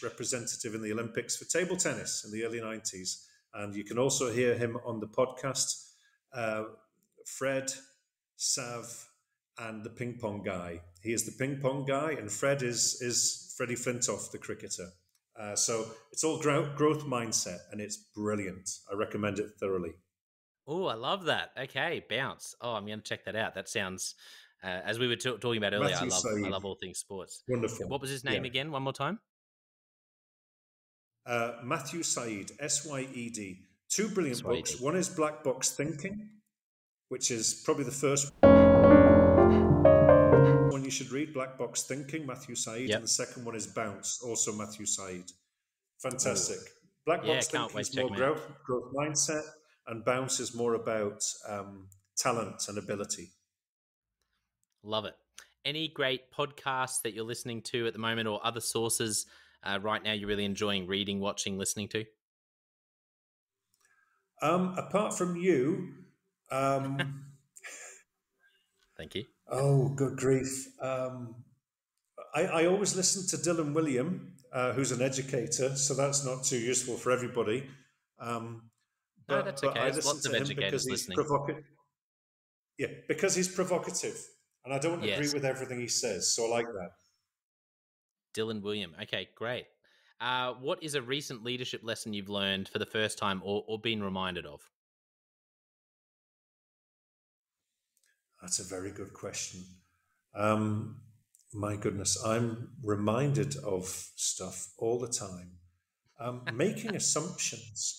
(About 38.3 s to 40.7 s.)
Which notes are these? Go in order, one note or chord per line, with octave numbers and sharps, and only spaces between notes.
F1 C#4
F1
C#4
D4
F1
A3 F4 G4
D3
C#5 D#5
D3
C5 D5
C#3 A#4 C5